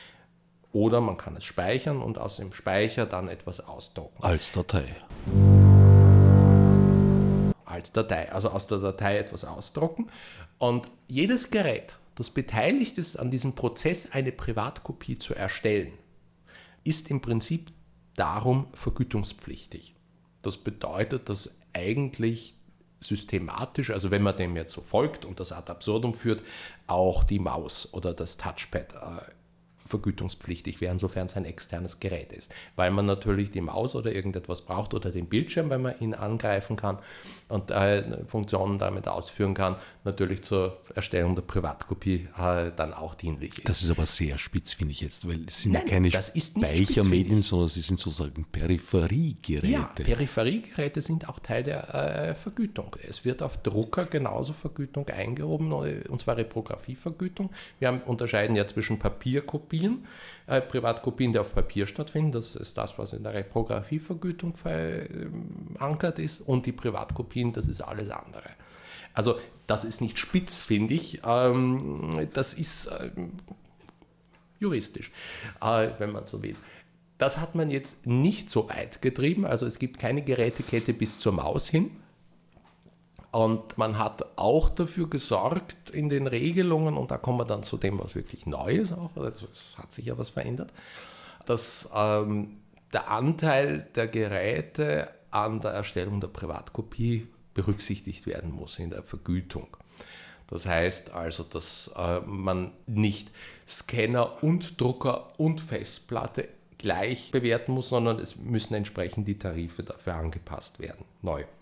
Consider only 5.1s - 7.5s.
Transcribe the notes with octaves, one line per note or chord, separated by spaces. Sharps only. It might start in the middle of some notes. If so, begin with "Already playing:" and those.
G1 G2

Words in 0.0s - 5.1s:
Oder man kann es speichern und aus dem Speicher dann etwas ausdrucken. Als Datei.